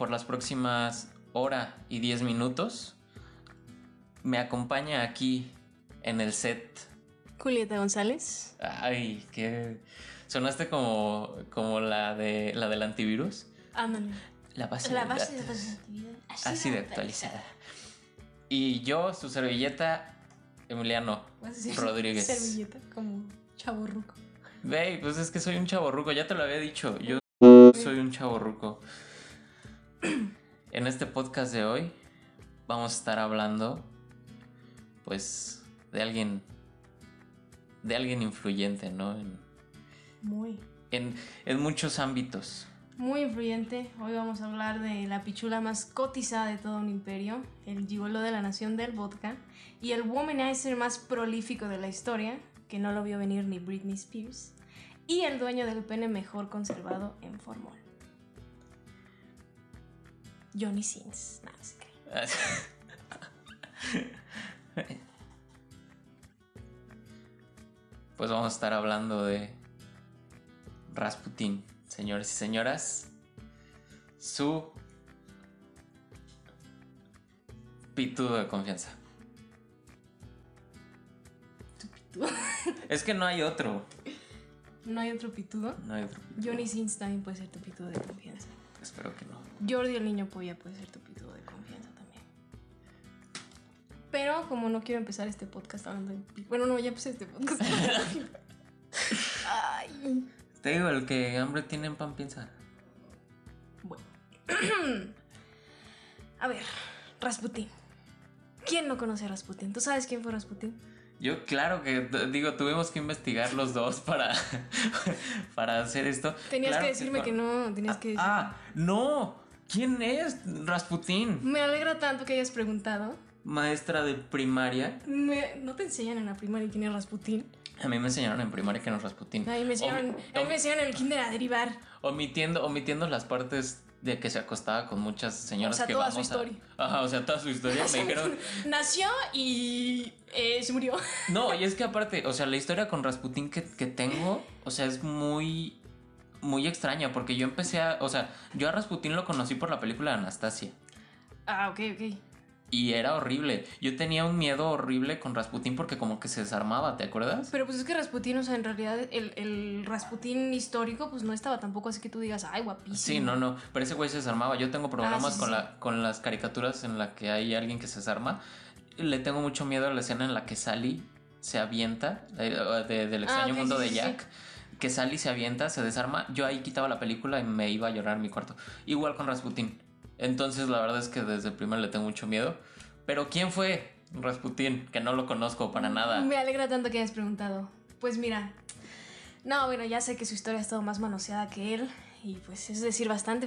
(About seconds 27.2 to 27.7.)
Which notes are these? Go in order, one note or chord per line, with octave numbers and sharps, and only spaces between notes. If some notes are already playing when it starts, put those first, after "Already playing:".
B2